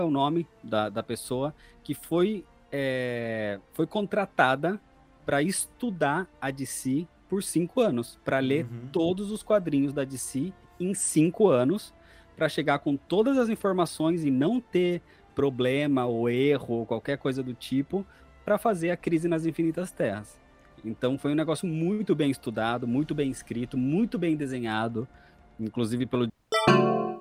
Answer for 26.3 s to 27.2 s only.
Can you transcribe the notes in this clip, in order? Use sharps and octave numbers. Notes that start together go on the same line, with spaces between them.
A4 E5 D6
C#3 F3 G3 A3 F4 F#4